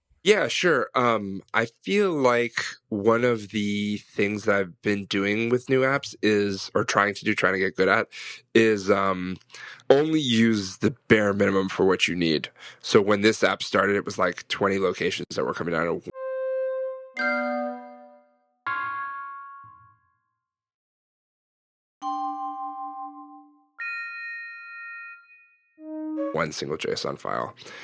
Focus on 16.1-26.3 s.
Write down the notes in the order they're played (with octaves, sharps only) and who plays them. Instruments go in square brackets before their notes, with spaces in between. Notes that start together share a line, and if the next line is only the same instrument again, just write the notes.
[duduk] C5
[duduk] B3 [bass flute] D5 [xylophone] F6 G6 C7
[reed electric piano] C6 C#6 F6 G#6
[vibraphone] D4 G5 C6
[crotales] F6 A#6 D#7
[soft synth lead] D#4
[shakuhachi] C#5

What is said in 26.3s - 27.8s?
one single JSON file.